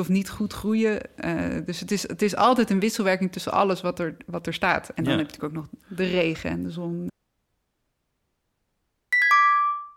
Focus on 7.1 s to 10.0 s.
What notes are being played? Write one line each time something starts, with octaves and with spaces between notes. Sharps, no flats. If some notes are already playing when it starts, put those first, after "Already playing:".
B6
G#6
D6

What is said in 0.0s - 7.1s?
of niet goed groeien. Uh, dus het is, het is altijd een wisselwerking tussen alles wat er, wat er staat. En dan heb je natuurlijk ook nog de regen en de zon